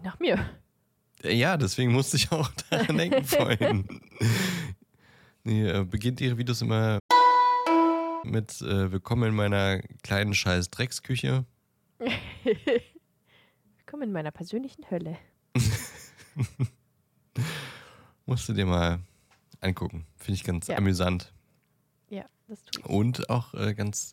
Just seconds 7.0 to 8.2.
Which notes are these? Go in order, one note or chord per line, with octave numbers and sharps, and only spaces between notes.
B4
E4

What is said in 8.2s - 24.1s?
mit äh, Willkommen in meiner kleinen scheiß Drecksküche. Willkommen in meiner persönlichen Hölle. Musst du dir mal angucken. Finde ich ganz ja. amüsant. Ja, das tue ich. Und auch äh, ganz